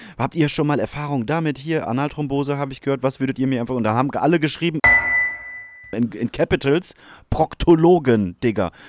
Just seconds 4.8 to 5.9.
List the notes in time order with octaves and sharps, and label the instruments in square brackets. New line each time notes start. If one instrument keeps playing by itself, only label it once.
[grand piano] B6